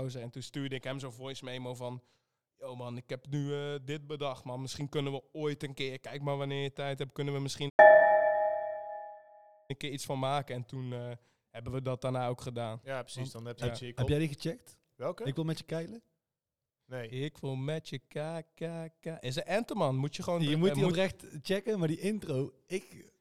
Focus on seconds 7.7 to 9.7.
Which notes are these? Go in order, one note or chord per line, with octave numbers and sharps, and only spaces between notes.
D#5 E5 G#5